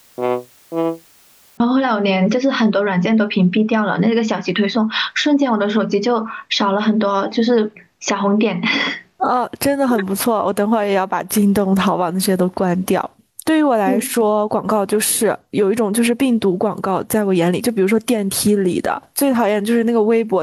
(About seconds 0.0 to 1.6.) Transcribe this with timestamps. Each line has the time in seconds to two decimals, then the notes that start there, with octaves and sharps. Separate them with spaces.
0.18 B2
0.72 E3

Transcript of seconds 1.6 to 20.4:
然后后来我连就是很多软件都屏蔽掉了那个消息推送，瞬间我的手机就少了很多就是小红点。哦，真的很不错。我等会儿也要把京东、淘宝那些都关掉。对于我来说，广告就是有一种就是病毒广告，在我眼里，就比如说电梯里的，最讨厌就是那个微博。